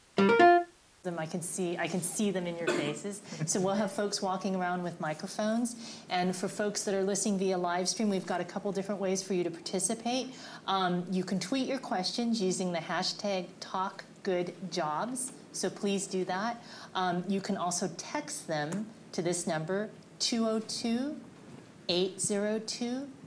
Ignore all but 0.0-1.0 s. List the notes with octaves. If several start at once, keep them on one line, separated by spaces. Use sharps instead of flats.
G3
A#4
F4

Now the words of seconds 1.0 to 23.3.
them. I can see I can see them in your faces. So we'll have folks walking around with microphones. And for folks that are listening via live stream, we've got a couple different ways for you to participate. Um, you can tweet your questions using the hashtag TalkGoodJobs. So please do that. Um, you can also text them to this number 202 802